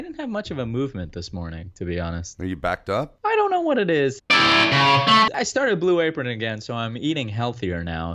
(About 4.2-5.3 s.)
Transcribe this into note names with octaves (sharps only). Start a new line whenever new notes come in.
E4 D5
C#3
A3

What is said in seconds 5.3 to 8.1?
I started Blue Apron again, so I'm eating healthier now.